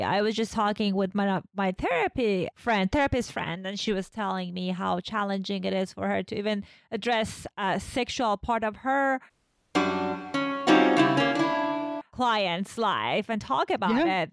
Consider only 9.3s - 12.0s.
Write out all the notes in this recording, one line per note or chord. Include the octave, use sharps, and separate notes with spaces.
F#2 G3 D4 F#4
C#4
G3 C4 C#4 D#4 F4 F#4
C#3 G3 E4
A#3 C#4
D4 E4